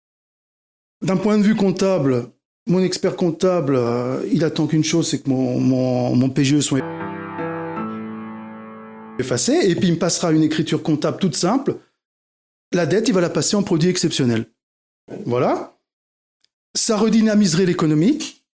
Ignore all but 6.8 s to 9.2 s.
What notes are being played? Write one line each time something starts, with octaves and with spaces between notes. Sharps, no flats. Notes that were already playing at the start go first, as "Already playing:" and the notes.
Already playing: G2 E3 A5
G2
E3
A2 E6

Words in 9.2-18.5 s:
effacé, et puis il me passera une écriture comptable toute simple. La dette, il va la passer en produit exceptionnel. Voilà. Ça redynamiserait l'économie.